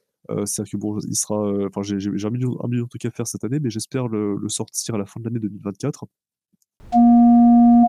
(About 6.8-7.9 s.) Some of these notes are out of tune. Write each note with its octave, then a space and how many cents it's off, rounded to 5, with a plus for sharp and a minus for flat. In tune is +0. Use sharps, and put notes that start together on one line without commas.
A#3 +30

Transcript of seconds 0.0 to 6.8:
Euh, c'est-à-dire que bon, il sera, enfin, j'ai, un million, un million de trucs à faire cette année, mais j'espère le sortir à la fin de l'année 2024.